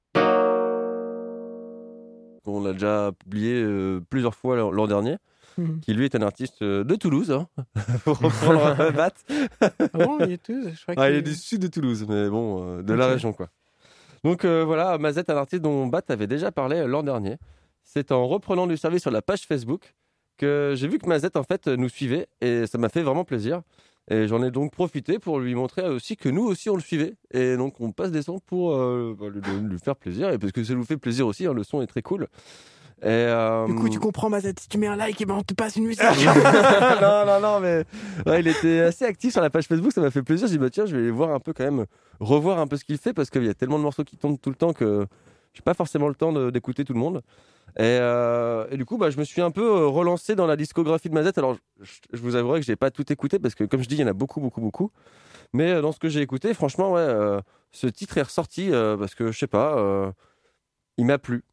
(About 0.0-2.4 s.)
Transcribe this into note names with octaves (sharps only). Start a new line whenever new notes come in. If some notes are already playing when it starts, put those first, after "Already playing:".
F#3 A#3 D#4 F#4